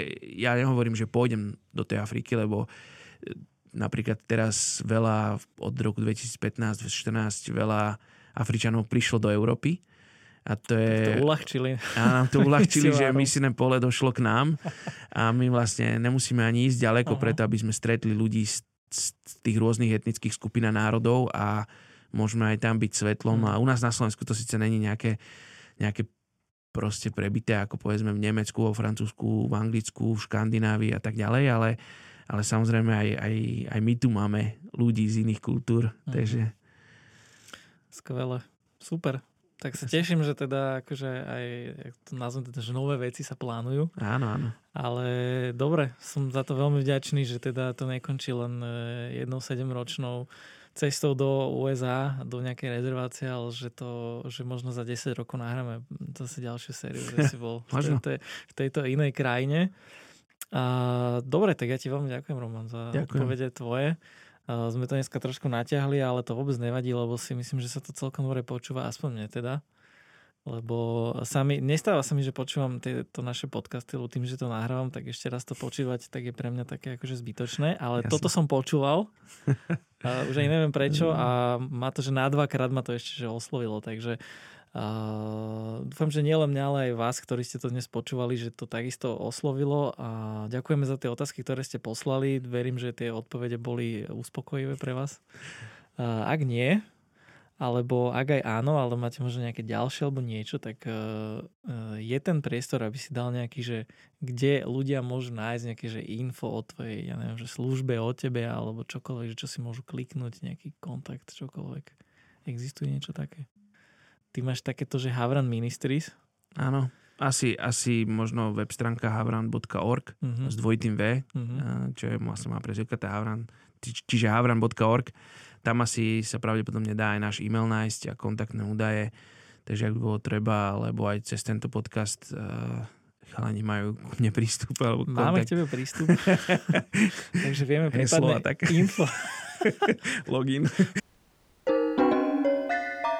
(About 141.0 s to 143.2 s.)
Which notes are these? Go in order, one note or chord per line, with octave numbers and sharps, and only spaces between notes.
D#4 A#4 C5
C4 D4 F#4 B4 G5
C#4 D4 D#5
C#5
F5 F#6 A6 B6 C7
E5 A#5 D6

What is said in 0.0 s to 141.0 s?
ja nehovorím, že pôjdem do tej Afriky, lebo e, napríklad teraz veľa od roku 2015-2014 veľa Afričanov prišlo do Európy a to je... To uľahčili. A nám to uľahčili, že misijné pole došlo k nám a my vlastne nemusíme ani ísť ďaleko, uh-huh. preto aby sme stretli ľudí z, z tých rôznych etnických skupín a národov a môžeme aj tam byť svetlom. Mm. A u nás na Slovensku to síce není nejaké, nejaké proste prebité, ako povedzme v Nemecku, vo Francúzsku, v Anglicku, v Škandinávii a tak ďalej, ale, ale samozrejme aj, aj, aj my tu máme ľudí z iných kultúr, mm. takže... Skvelé, super. Tak sa teším, že teda akože aj, to nazvem teda, že nové veci sa plánujú. Áno, áno. Ale dobre, som za to veľmi vďačný, že teda to nekončí len e, jednou sedemročnou cestou do USA, do nejakej rezervácie, ale že to, že možno za 10 rokov nahráme zase ďalšiu sériu, že si bol v, tejto, v tejto inej krajine. A, dobre, tak ja ti veľmi ďakujem, Roman, za odpovede tvoje. A, sme to dneska trošku natiahli, ale to vôbec nevadí, lebo si myslím, že sa to celkom dobre počúva, aspoň mne teda lebo sami, nestáva sa mi, že počúvam tieto naše podcasty, lebo tým, že to nahrávam, tak ešte raz to počúvať, tak je pre mňa také akože zbytočné, ale Jasne. toto som počúval, a už aj neviem prečo a má to, že na dvakrát ma to ešte že oslovilo, takže a dúfam, že nielen mňa, ale aj vás, ktorí ste to dnes počúvali, že to takisto oslovilo a ďakujeme za tie otázky, ktoré ste poslali. Verím, že tie odpovede boli uspokojivé pre vás. A ak nie, alebo ak aj áno, ale máte možno nejaké ďalšie alebo niečo, tak uh, je ten priestor, aby si dal nejaký, že kde ľudia môžu nájsť nejaké že info o tvojej, ja neviem, že službe, o tebe alebo čokoľvek, že čo si môžu kliknúť, nejaký kontakt, čokoľvek. Existuje niečo také? Ty máš takéto, že Havran Ministries? Áno. Asi, asi možno web stránka havran.org uh-huh. s dvojitým V, uh-huh. čo je vlastne má prezivka, Havran, čiže havran.org tam asi sa pravdepodobne dá aj náš e-mail nájsť a kontaktné údaje. Takže ak by bolo treba, alebo aj cez tento podcast uh, chalani majú ku mne prístup. Alebo kontakt. Máme k tebe prístup. Takže vieme prípadne tak. info. Login.